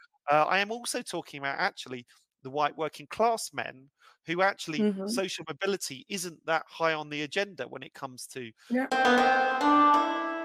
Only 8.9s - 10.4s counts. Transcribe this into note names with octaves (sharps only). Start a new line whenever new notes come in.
C4
B3
C4
D4
E4